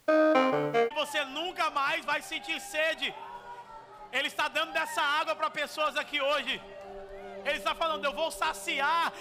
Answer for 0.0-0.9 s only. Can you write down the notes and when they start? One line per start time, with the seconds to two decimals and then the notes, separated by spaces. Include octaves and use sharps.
0.08 D#4
0.34 C4
0.52 D3
0.74 A#3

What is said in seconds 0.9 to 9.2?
você nunca mais vai sentir sede. Ele está dando dessa água para pessoas aqui hoje. Ele está falando, eu vou saciar